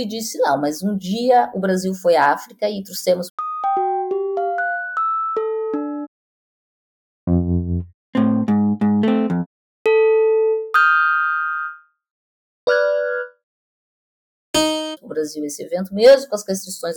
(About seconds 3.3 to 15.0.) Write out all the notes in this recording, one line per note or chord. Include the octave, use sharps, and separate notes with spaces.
D#6
G5
F#4
G4
F5
F#6
E6
A4
D4
F2
A2 C4
G#2
G#2
A3 C4
F2
A4
D#6 F6 G6
B4 D5 F6 F#6 G#6
D#4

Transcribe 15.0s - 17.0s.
para o Brasil esse evento, mesmo com as restrições